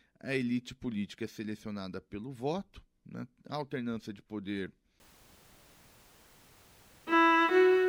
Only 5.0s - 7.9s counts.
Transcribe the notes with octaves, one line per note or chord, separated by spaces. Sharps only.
E4
F#4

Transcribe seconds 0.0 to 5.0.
a elite política é selecionada pelo voto, né? a alternância de poder